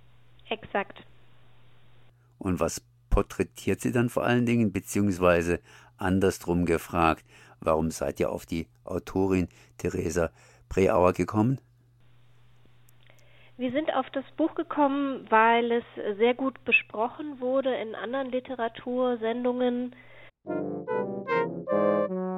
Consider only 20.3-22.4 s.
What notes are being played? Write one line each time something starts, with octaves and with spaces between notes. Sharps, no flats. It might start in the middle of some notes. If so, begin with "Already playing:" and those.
G2 D3 F3 D#4 F4
C#2 B2 G3 A4 B4
E2 C#3 F3 A#4 C5
G#2 E3 G#3 C5 D5
F#3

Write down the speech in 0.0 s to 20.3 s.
Exakt. Und was porträtiert sie dann vor allen Dingen, beziehungsweise andersrum gefragt, warum seid ihr auf die Autorin Theresa Preauer gekommen? Wir sind auf das Buch gekommen, weil es sehr gut besprochen wurde in anderen Literatursendungen